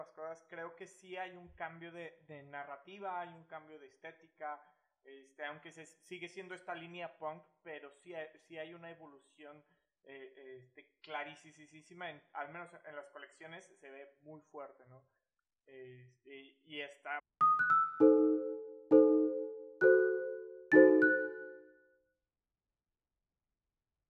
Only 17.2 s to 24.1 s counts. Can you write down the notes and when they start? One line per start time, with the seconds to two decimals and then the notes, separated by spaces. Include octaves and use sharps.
17.41 D#6
17.59 F#6
17.70 E6
18.00 D#4 A4 C5
18.91 D#4 A4 C5
19.81 F#4 A4 C5 F#6
20.72 D#4 F#4 A4 C5 A6
21.02 F#6